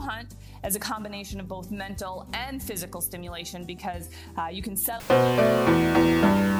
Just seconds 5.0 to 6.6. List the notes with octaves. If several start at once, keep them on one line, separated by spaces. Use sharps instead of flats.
B2 C5
A3 D5
E2
E2
G2